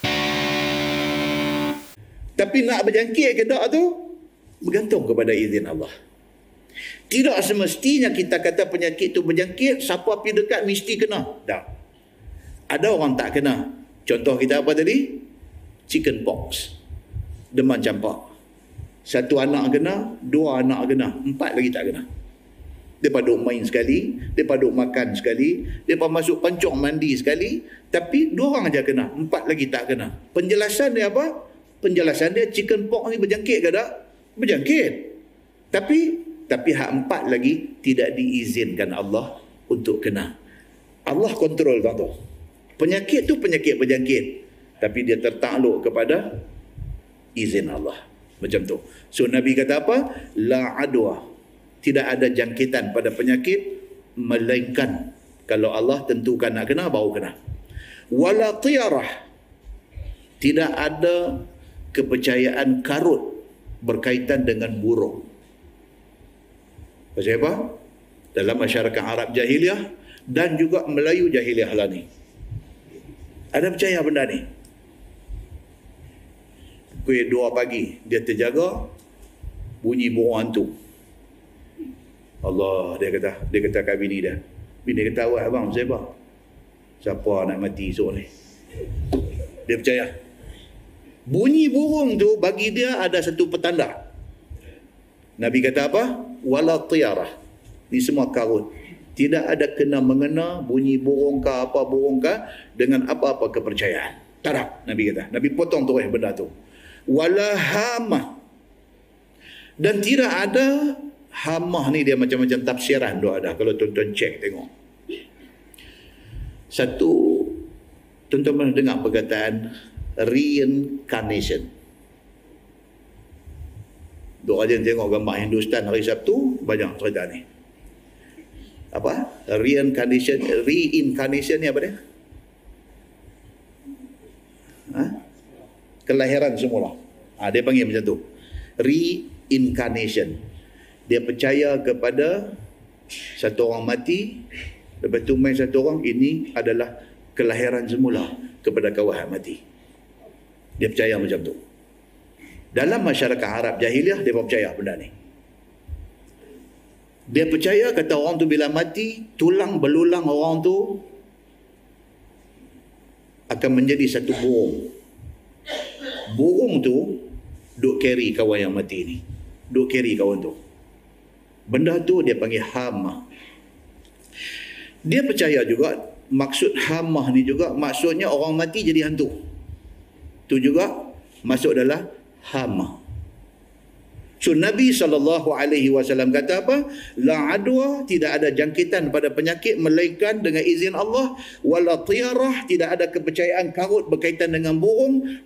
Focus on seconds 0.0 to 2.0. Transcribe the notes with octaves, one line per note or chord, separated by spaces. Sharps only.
D4 F#4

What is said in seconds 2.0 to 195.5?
Tapi nak berjangkit ke tak tu bergantung kepada izin Allah. Tidak semestinya kita kata penyakit tu berjangkit, siapa pergi dekat mesti kena. Tak. Ada orang tak kena. Contoh kita apa tadi? Chicken pox. Demam campak. Satu anak kena, dua anak kena, empat lagi tak kena. Mereka duduk main sekali, mereka duduk makan sekali, mereka masuk pancong mandi sekali, tapi dua orang aja kena, empat lagi tak kena. Penjelasan dia apa? Penjelasan dia chicken pox ni berjangkit ke tak? Berjangkit. Tapi tapi hak empat lagi tidak diizinkan Allah untuk kena. Allah kontrol tak tu. Penyakit tu penyakit berjangkit. Tapi dia tertakluk kepada izin Allah. Macam tu. So Nabi kata apa? La adwa tidak ada jangkitan pada penyakit melainkan kalau Allah tentukan nak kena baru kena wala tiyarah tidak ada kepercayaan karut berkaitan dengan burung pasal apa dalam masyarakat Arab jahiliah dan juga Melayu jahiliah lah ni. Ada percaya benda ni? Kuih dua pagi, dia terjaga, bunyi burung hantu. Allah, dia kata, dia kata kat bini dia. Bini kata, awak abang, siapa? Siapa nak mati esok ni? Dia percaya. Bunyi burung tu bagi dia ada satu petanda. Nabi kata apa? Wala tiyarah. Ini semua karut. Tidak ada kena mengena bunyi burung ke apa burung ke dengan apa-apa kepercayaan. Tak ada, Nabi kata. Nabi potong tu eh benda tu. Wala hamah. Dan tidak ada hamah ni dia macam-macam tafsiran tu ada. Kalau tuan-tuan cek tengok. Satu, tuan-tuan pernah dengar perkataan reincarnation. Dua rajin tengok gambar Hindustan hari Sabtu, banyak cerita ni. Apa? Reincarnation, reincarnation ni apa dia? Ha? Kelahiran semula. Ha, dia panggil macam tu. Reincarnation. Dia percaya kepada satu orang mati, lepas tu main satu orang, ini adalah kelahiran semula kepada kawan mati. Dia percaya macam tu. Dalam masyarakat Arab jahiliah, dia percaya benda ni. Dia percaya kata orang tu bila mati, tulang belulang orang tu akan menjadi satu burung. Burung tu duk carry kawan yang mati ni. Duk carry kawan tu. Benda tu dia panggil hama. Dia percaya juga maksud hamah ni juga maksudnya orang mati jadi hantu. Tu juga masuk adalah hama. So Nabi SAW kata apa? La adwa tidak ada jangkitan pada penyakit melainkan dengan izin Allah. Wala tiarah tidak ada kepercayaan karut berkaitan dengan burung.